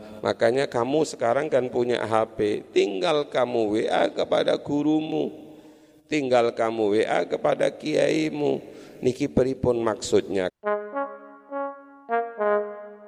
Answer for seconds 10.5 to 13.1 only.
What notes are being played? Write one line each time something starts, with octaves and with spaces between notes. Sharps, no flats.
G#3
C#4
C#4
A#3
G#3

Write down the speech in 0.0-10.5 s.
makanya kamu sekarang kan punya HP, tinggal kamu WA kepada gurumu, tinggal kamu WA kepada kiaimu. Niki peripun maksudnya?